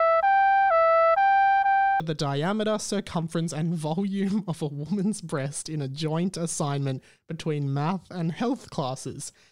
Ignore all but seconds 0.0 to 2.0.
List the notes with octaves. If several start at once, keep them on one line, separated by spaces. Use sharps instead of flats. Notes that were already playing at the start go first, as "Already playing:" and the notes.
Already playing: E5
G5
E5
G5
G5